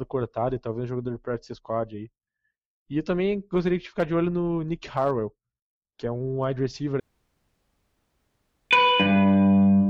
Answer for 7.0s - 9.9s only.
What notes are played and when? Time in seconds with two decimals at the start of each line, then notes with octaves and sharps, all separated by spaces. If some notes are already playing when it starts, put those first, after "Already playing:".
8.73 B4
9.00 G2